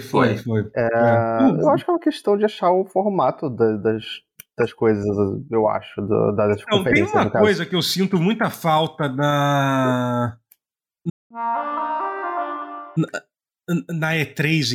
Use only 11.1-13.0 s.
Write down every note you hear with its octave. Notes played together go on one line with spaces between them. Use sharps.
A#3
D4
D#4
G4
F4
D4